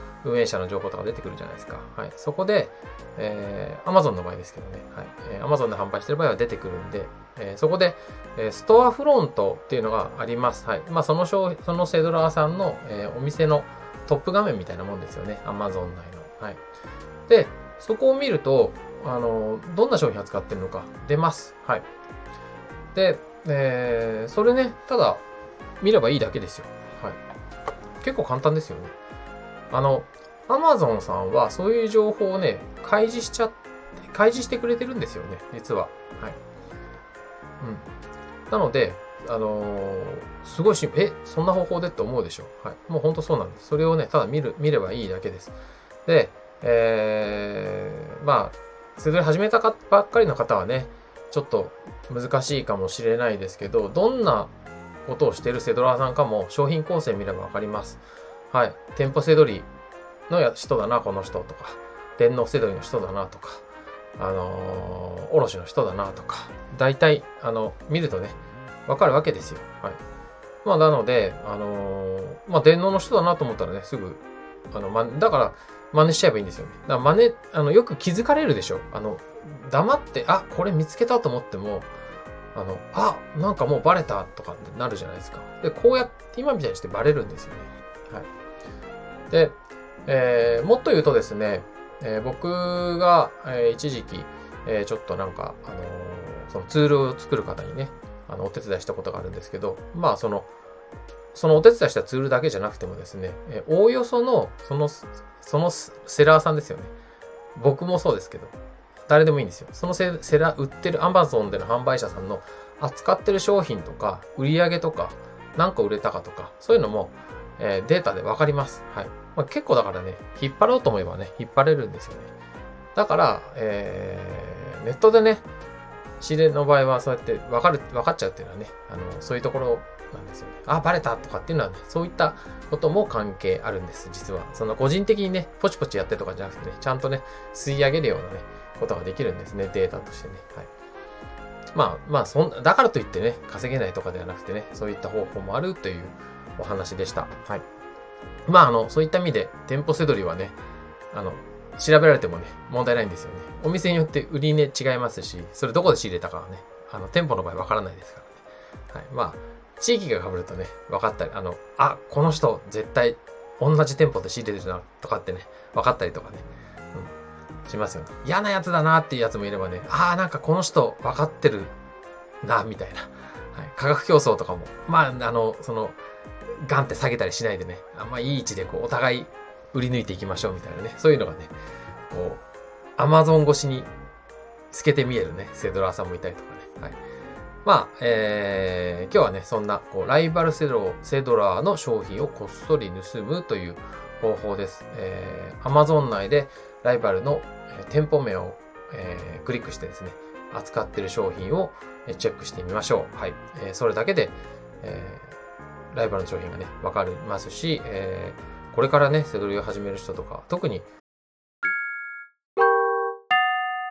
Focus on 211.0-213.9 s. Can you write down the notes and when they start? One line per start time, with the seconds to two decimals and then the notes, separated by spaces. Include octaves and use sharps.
211.63 F6 G#6 C#7
212.57 G4 A#4 G5 B5 C#6 G6
213.31 F#5 D#6 A6 C7 F7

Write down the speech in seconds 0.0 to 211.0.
運営者の情報とか出てくるじゃないですか。はい。そこで、えー、Amazon の場合ですけどね。はい。えー、Amazon で販売してる場合は出てくるんで、えー、そこで、えー、ストアフロントっていうのがあります。はい。まあその商そのセドラーさんの、えー、お店のトップ画面みたいなもんですよね。Amazon 内の。はい。で、そこを見ると、あの、どんな商品扱ってるのか出ます。はい。で、えー、それね、ただ、見ればいいだけですよ。はい。結構簡単ですよね。あの、Amazon さんはそういう情報をね、開示しちゃ、開示してくれてるんですよね、実は。はい。うん。なので、あのー、すごいし、え、そんな方法でって思うでしょ。はい。もうほんとそうなんです。それをね、ただ見る、見ればいいだけです。で、えー、まあ、セドリ始めたかばっかりの方はね、ちょっと難しいかもしれないですけど、どんなことをしているセドラーさんかも商品構成見ればわかります。はい。店舗セドリの人だな、この人とか、電脳セドリの人だなとか、あのー、卸の人だなとか、大体、あの、見るとね、わかるわけですよ。はい。まあ、なので、あのー、まあ、電脳の人だなと思ったらね、すぐ、あの、ま、だから、真似しちゃえばいいんですよね。だから真似、あの、よく気づかれるでしょ。あの、黙って、あ、これ見つけたと思っても、あの、あ、なんかもうバレたとかってなるじゃないですか。で、こうやって今みたいにしてバレるんですよね。はい。で、えー、もっと言うとですね、えー、僕が、えー、一時期、えー、ちょっとなんか、あの、そのツールを作る方にね、あの、お手伝いしたことがあるんですけど、まあ、その、そのお手伝いしたツールだけじゃなくてもですね、え、おおよその、その、そのセラーさんですよね。僕もそうですけど、誰でもいいんですよ。そのセラー、売ってる Amazon での販売者さんの 扱ってる商品とか、売り上げとか、何個売れたかとか、そういうのも、えー、データでわかります。はい。まあ、結構だからね、引っ張ろうと思えばね、引っ張れるんですよね。だから、えー、ネットでね、仕入れの場合はそうやって分かる、分かっちゃうっていうのはね、あの、そういうところなんですよね。あ、バレたとかっていうのはね、そういったことも関係あるんです、実は。その個人的にね、ポチポチやってとかじゃなくてね、ちゃんとね、吸い上げるようなね、ことができるんですね、データとしてね。はい。まあ、まあ、そんだからといってね、稼げないとかではなくてね、そういった方法もあるというお話でした。はい。まあ、あの、そういった意味で、店舗せどりはね、あの、調べられてもね、問題ないんですよね。お店によって売り値違いますし、それどこで仕入れたかはね、あの、店舗の場合わからないですからね。はい。まあ、地域が被るとね、分かったり、あの、あ、この人絶対同じ店舗で仕入れてるな、とかってね、分かったりとかね、しますよね。嫌なやつだなっていうやつもいればね、ああ、なんかこの人分かってるな、みたいな。はい。価格競争とかも、まあ、あの、その、ガンって下げたりしないでね、あんまいい位置でこう、お互い売り抜いていきましょうみたいなね、そういうのがね、こう、アマゾン越しに透けて見えるね、セドラーさんもいたりとかね。はい。まあ、えー、今日はね、そんな、こう、ライバルセドセドラーの商品をこっそり盗むという方法です。えー、Amazon 内で ライバルの、店舗名を、クリックしてですね、扱っている商品をチェックしてみましょう。はい。それだけで、ライバルの商品がね、わかりますし、これからね、セドリを始める人とか、特に